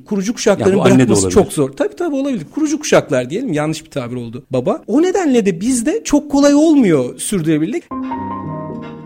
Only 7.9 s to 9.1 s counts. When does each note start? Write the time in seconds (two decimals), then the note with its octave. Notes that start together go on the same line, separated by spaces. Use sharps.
7.91 C4 C6
8.11 A#5
8.17 G2
8.31 C6
8.44 D#3
8.50 D#5
8.70 A#3